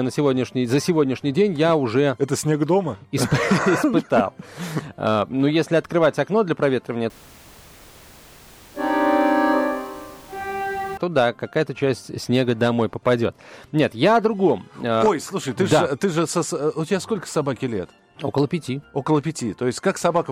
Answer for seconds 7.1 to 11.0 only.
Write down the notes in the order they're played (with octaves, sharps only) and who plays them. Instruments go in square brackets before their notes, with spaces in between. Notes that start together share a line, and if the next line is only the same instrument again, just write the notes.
[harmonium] C4 D4 D#4 G4 C#5 D5
[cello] G4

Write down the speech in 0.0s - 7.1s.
на сегодняшний, за сегодняшний день я уже Это снег дома? исп- испытал. А, Ну, если открывать окно для проветривания,